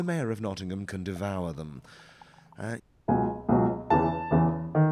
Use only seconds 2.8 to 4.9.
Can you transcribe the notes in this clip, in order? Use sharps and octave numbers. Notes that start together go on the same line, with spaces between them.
C#2 B2 F#3 G#5
C#2 B2 F#3
E2 C#3 E3 A5
E2 C#3 E3
D#3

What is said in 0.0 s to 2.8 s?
mayor of Nottingham, can devour them. Uh,